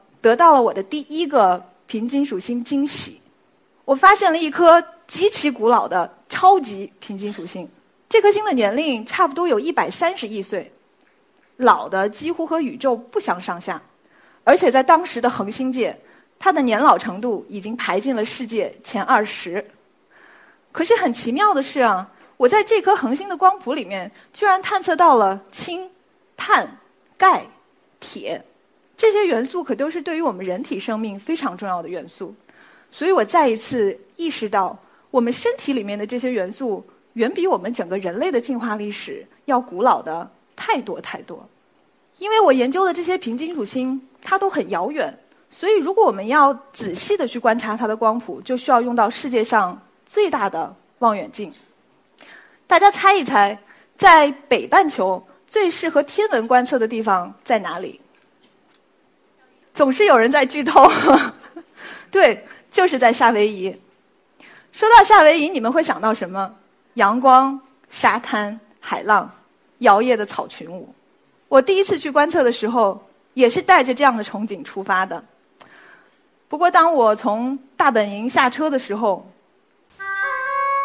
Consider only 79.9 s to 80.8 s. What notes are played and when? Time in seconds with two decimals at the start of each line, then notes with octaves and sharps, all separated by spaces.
80.00 G4
80.15 G4
80.24 C#5
80.31 C5
80.47 C#5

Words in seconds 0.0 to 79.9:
得到了我的第一个平金属星惊喜。我发现了一颗极其古老的超级平金属星，这颗星的年龄差不多有一百三十亿岁，老的几乎和宇宙不相上下，而且在当时的恒星界。它的年老程度已经排进了世界前二十。可是很奇妙的是啊，我在这颗恒星的光谱里面，居然探测到了氢、碳、钙、铁这些元素，可都是对于我们人体生命非常重要的元素。所以我再一次意识到，我们身体里面的这些元素，远比我们整个人类的进化历史要古老的太多太多。因为我研究的这些平金属星，它都很遥远。所以，如果我们要仔细的去观察它的光谱，就需要用到世界上最大的望远镜。大家猜一猜，在北半球最适合天文观测的地方在哪里？总是有人在剧透，对，就是在夏威夷。说到夏威夷，你们会想到什么？阳光、沙滩、海浪、摇曳的草裙舞。我第一次去观测的时候，也是带着这样的憧憬出发的。不过，当我从大本营下车的时候，